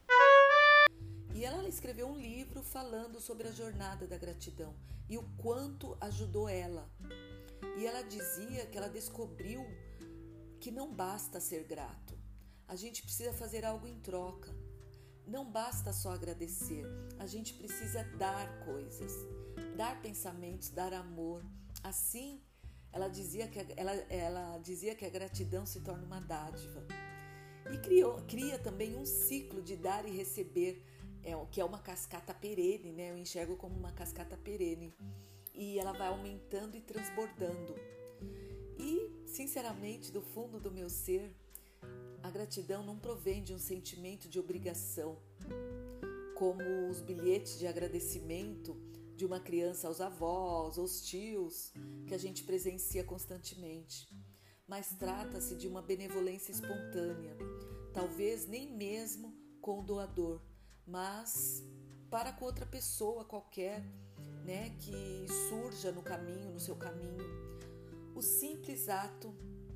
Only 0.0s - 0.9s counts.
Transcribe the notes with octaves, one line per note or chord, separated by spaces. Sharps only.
B4
C#5
D5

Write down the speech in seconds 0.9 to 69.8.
E ela escreveu um livro falando sobre a jornada da gratidão e o quanto ajudou ela. E ela dizia que ela descobriu que não basta ser grato, a gente precisa fazer algo em troca. Não basta só agradecer, a gente precisa dar coisas, dar pensamentos, dar amor. Assim, ela dizia que a, ela, ela dizia que a gratidão se torna uma dádiva. E criou, cria também um ciclo de dar e receber, é, que é uma cascata perene, né? Eu enxergo como uma cascata perene. E ela vai aumentando e transbordando. E, sinceramente, do fundo do meu ser, a gratidão não provém de um sentimento de obrigação, como os bilhetes de agradecimento de uma criança aos avós, aos tios, que a gente presencia constantemente. Mas trata-se de uma benevolência espontânea, talvez nem mesmo com o doador, mas para com outra pessoa qualquer, né, que surja no caminho, no seu caminho. O simples ato